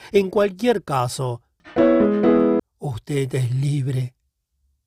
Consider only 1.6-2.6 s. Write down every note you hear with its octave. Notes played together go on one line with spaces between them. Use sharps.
B3 E4 C#5
G#3
B3 E4 G#4